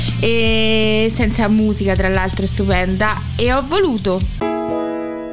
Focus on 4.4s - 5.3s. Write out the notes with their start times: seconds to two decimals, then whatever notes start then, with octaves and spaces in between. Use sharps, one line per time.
4.41 A#3 E4 G#4
4.69 E4 B4 D#5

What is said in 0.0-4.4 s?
e senza musica tra l'altro stupenda e ho voluto